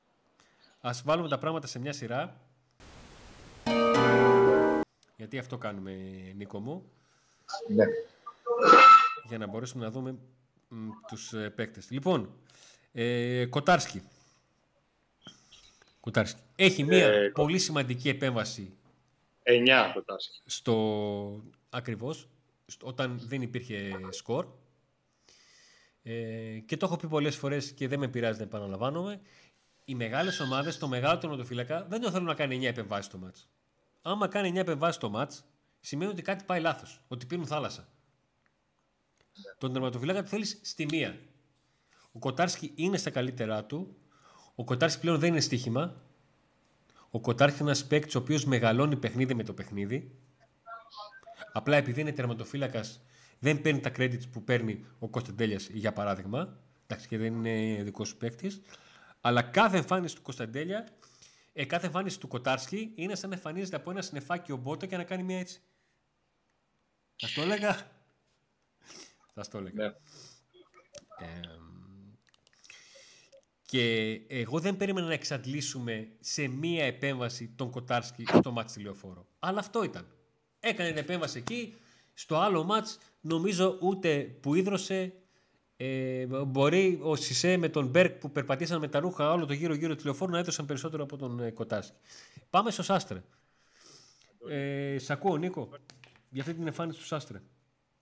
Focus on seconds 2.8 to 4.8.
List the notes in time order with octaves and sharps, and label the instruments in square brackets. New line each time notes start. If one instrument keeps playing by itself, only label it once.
[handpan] A#3 [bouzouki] D#4 D5
[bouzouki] B2 E3 G3 [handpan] C#4 B4
[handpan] D#4 C5